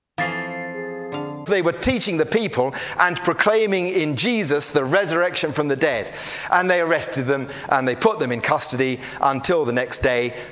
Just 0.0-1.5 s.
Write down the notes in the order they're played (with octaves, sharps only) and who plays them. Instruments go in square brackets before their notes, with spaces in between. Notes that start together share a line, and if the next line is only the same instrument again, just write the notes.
[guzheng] F2 F3 [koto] E3 [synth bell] F5 A6 C7
[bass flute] G#4
[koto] D3 F5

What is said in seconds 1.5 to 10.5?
they were teaching the people and proclaiming in Jesus the resurrection from the dead. And they arrested them and they put them in custody until the next day